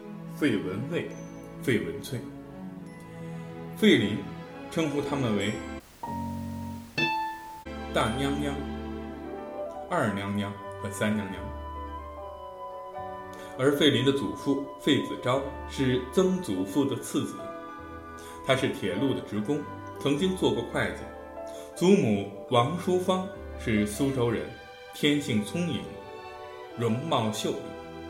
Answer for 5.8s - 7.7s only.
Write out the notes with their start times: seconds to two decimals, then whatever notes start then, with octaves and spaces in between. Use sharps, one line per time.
6.03 F#1 A#5
6.98 E4 A5